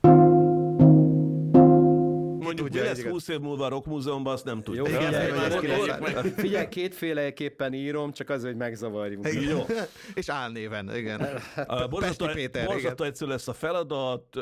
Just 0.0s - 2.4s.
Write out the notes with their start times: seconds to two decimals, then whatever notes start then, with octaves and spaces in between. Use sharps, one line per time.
0.04 D#3 C4 F4
0.80 D#3 C4
1.54 D#3 C4 F4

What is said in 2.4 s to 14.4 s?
mondjuk tudja, mi lesz igen. 20 év múlva a Rock Múzeumban, azt nem tudjuk. Jó, Igen, figyelj, kétféleképpen írom, csak az, hogy megzavarjunk. Jó. és álnéven, igen. Borzasztó egyszerű lesz a feladat,